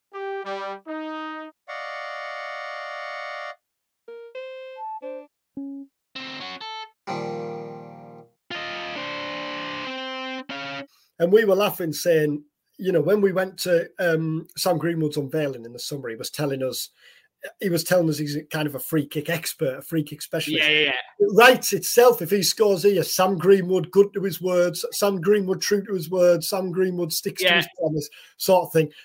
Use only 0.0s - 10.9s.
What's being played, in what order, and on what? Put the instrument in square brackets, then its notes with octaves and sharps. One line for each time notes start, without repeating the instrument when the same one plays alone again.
[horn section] G4
G3
D#4
[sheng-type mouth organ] D5 D#5 F5 F#5 C#6
[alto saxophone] A#4
C5
[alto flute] A5
[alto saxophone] D4 [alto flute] C5
[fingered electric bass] C#4
[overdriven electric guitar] D2 C4
C#4 F#4
A4
[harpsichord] A#2 D#3 F3 G3
[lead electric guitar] F4 D#5
D4 C5
C4 C5
C#4 F5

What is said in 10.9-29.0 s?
and we were laughing, saying, you know, when we went to um, Sam Greenwood's unveiling in the summer, he was telling us he was telling us he's kind of a free kick expert, a free kick specialist. Yeah, yeah, yeah. It writes itself if he scores here. Sam Greenwood good to his words. Sam Greenwood true to his words. Sam Greenwood sticks yeah. to his promise, sort of thing.